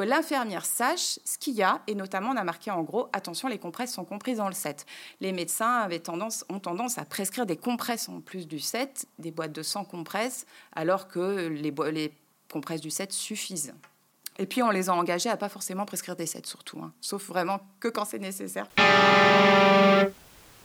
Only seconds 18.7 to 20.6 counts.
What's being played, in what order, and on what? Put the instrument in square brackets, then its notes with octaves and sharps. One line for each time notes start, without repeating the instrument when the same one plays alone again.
[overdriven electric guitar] G3 G#4